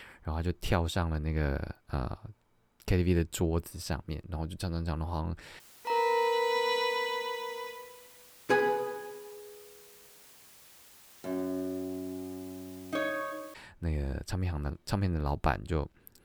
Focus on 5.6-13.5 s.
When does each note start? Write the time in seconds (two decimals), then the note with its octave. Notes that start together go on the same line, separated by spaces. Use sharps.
5.87 A#4 B4 A#5
8.50 G#4 B4 G#5
11.24 F#2
12.93 D#4 C#5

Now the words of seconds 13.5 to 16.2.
那个唱片行的唱片的老板就